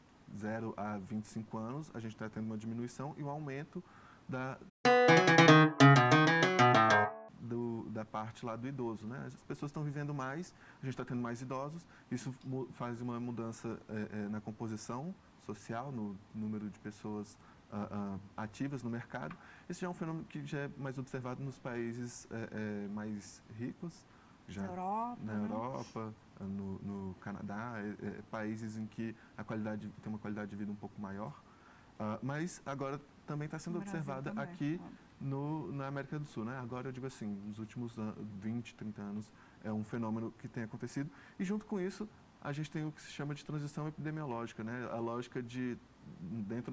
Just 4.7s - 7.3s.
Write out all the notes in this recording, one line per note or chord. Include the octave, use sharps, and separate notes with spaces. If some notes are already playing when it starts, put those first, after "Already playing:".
B3
E3
F#3
E3
E3
D#3
C#3
B2
D#3
E3
F#3
B2
A2
G#2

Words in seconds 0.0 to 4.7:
0 a 25 anos, a gente está tendo uma diminuição e um aumento da,